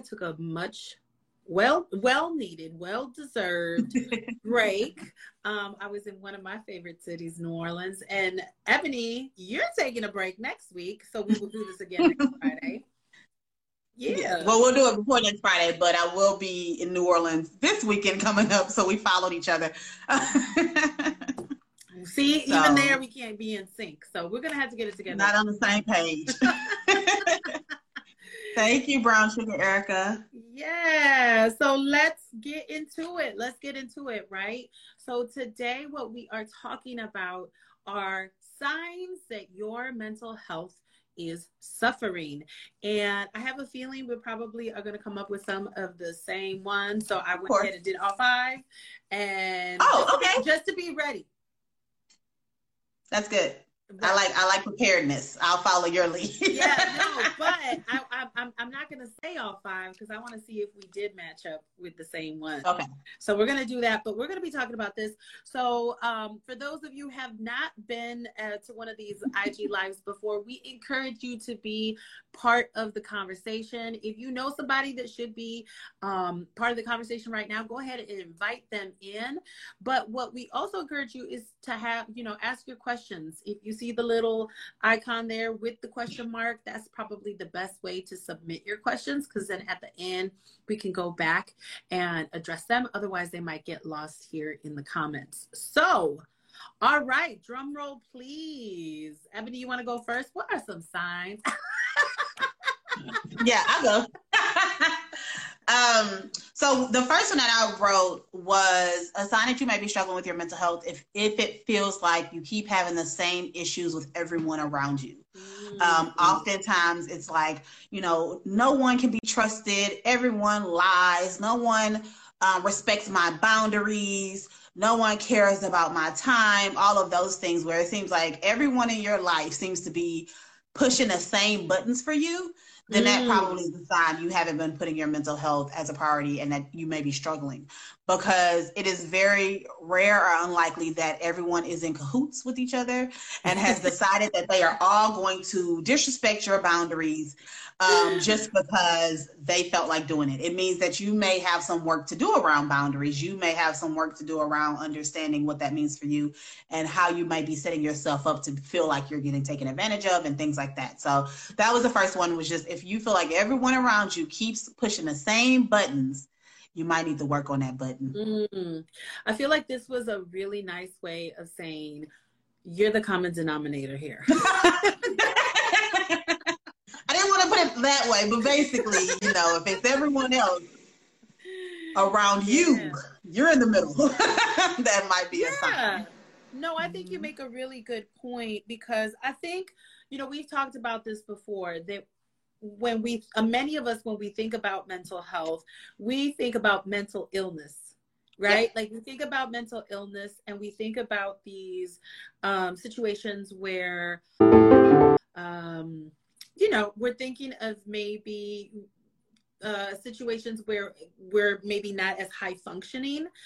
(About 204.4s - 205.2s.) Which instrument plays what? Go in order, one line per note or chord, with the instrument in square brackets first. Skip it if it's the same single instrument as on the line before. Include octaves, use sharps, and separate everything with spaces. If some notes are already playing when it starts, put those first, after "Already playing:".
Already playing: [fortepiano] A2 G3 [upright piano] G4 A4
[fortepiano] A2 [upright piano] A4
[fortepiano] C4 [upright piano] G4
[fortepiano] D3
[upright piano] A4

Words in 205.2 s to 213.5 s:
um, you know, we're thinking of maybe uh, situations where we're maybe not as high functioning,